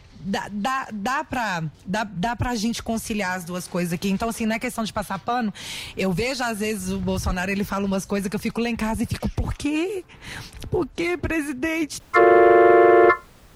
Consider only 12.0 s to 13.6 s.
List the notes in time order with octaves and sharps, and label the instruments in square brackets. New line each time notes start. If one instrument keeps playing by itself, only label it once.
[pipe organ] F4 F#4 A4 A#4 D5 F5